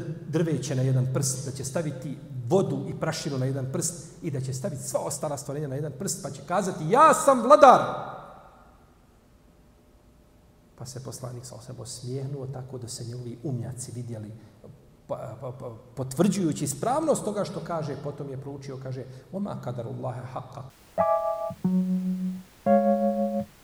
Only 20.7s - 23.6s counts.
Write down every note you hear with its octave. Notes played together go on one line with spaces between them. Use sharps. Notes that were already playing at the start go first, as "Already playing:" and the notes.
D#5 E5 G#5 D6
F#3
G#3 C#5 F5